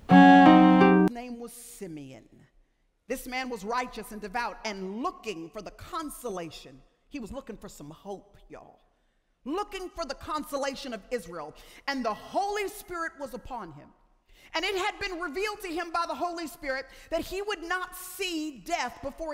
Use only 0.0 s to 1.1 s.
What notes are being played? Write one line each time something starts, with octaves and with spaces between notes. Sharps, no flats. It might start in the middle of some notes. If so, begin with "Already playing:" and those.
F#3 C#4
C4 D#4
G4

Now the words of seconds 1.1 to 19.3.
name was Simeon. This man was righteous and devout and looking for the consolation. He was looking for some hope, y'all. Looking for the consolation of Israel. And the Holy Spirit was upon him. And it had been revealed to him by the Holy Spirit that he would not see death before